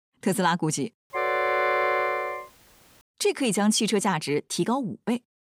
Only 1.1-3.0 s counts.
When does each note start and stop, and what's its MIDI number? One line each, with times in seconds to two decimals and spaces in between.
1.15 2.42 66
1.15 2.42 69
1.15 2.42 71
1.15 2.42 73
1.15 2.42 74
1.15 2.42 84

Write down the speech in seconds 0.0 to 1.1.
特斯拉估计